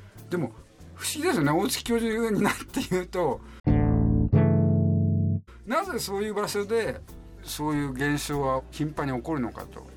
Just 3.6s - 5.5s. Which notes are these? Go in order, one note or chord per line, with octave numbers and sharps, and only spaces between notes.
D1 A1 D2 D3
G2 C#3 E3 A3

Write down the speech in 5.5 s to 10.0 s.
なぜそういう場所でそういう現象は頻繁に起こるのかと。